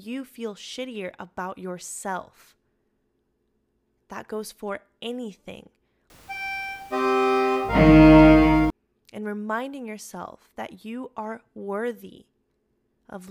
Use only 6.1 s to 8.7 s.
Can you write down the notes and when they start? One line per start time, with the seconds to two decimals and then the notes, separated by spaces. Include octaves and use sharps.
6.29 G5
6.92 C4 G4 D#5
7.69 A1 D#3 A#4 F5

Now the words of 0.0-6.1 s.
you feel shittier about yourself. That goes for anything.